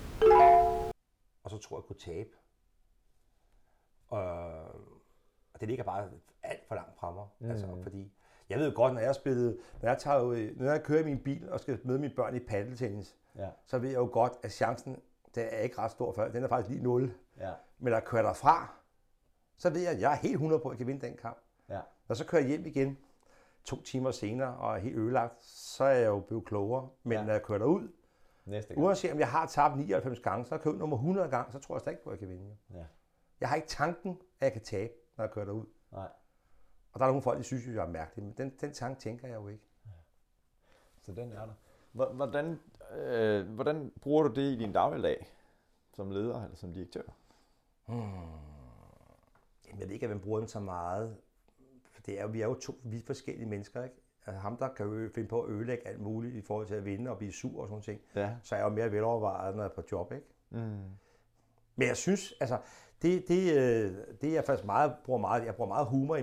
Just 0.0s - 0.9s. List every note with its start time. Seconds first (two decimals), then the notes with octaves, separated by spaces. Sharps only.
0.22 A4
0.26 F#4
0.31 G#5
0.35 B5
0.39 F5